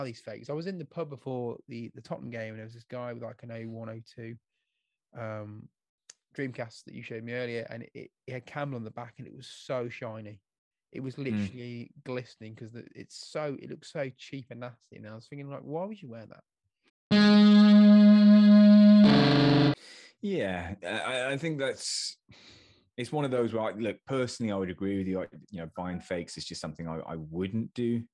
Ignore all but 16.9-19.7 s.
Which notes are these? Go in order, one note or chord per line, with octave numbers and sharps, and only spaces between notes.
G#3
C#3 A4